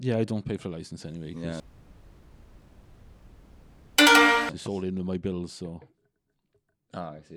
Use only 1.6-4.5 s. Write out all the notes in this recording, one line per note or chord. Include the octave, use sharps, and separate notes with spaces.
D4
A#4
A#3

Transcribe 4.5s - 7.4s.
it's all in with my bills, so Oh, I see.